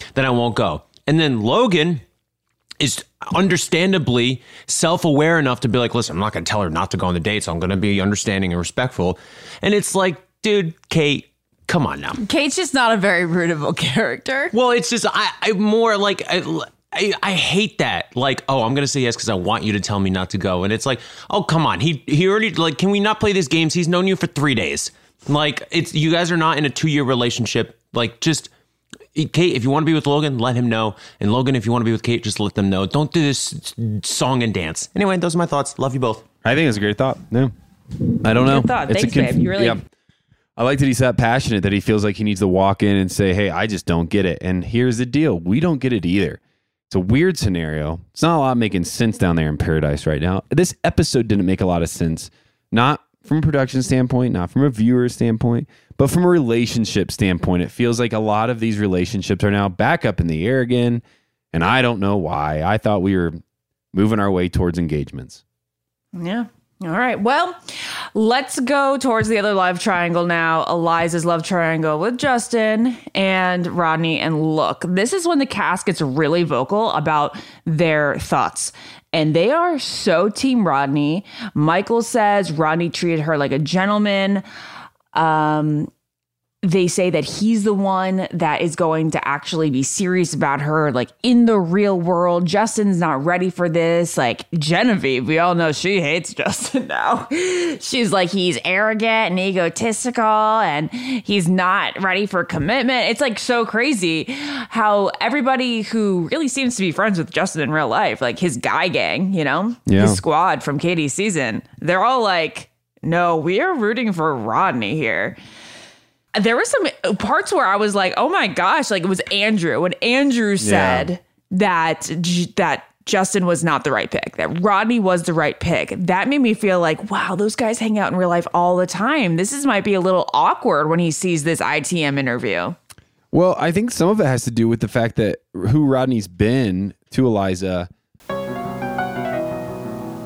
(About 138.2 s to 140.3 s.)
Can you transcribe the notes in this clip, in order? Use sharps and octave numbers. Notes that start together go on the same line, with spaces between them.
C2 C#5
B2
F5
C2
B2 G5
C2 F#5
B2 F5
E5
E3 D#5
B1
B1
A2
E3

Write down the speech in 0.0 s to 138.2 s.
then I won't go." And then Logan is understandably self-aware enough to be like, listen, I'm not gonna tell her not to go on the date, so I'm gonna be understanding and respectful. And it's like, dude, Kate, come on now. Kate's just not a very rootable character. Well, it's just I, I more like I, I, I hate that. Like, oh, I'm gonna say yes because I want you to tell me not to go, and it's like, oh, come on, he he already like, can we not play these games? He's known you for three days. Like, it's you guys are not in a two year relationship. Like, just Kate, if you want to be with Logan, let him know. And Logan, if you want to be with Kate, just let them know. Don't do this song and dance. Anyway, those are my thoughts. Love you both. I think it's a great thought. No, I don't know. Good thought. It's a Thanks, babe. You really- I like that he's that passionate that he feels like he needs to walk in and say, "Hey, I just don't get it." And here's the deal: we don't get it either. It's a weird scenario. It's not a lot making sense down there in paradise right now. This episode didn't make a lot of sense, not from a production standpoint, not from a viewer standpoint, but from a relationship standpoint. It feels like a lot of these relationships are now back up in the air again, and I don't know why. I thought we were moving our way towards engagements. Yeah. All right. Well, let's go towards the other love triangle now. Eliza's love triangle with Justin and Rodney. And look, this is when the cast gets really vocal about their thoughts. And they are so team Rodney. Michael says Rodney treated her like a gentleman. Um, they say that he's the one that is going to actually be serious about her, like in the real world. Justin's not ready for this. Like Genevieve, we all know she hates Justin now. She's like, he's arrogant and egotistical and he's not ready for commitment. It's like so crazy how everybody who really seems to be friends with Justin in real life, like his guy gang, you know, Yeah. his squad from Katie's season, they're all like, no, we are rooting for Rodney here there were some parts where I was like, "Oh my gosh!" Like it was Andrew when Andrew said that that Justin was not the right pick, that Rodney was the right pick. That made me feel like, wow, those guys hang out in real life all the time. This is might be a little awkward when he sees this ITM interview. Well, I think some of it has to do with the fact that who Rodney's been to Eliza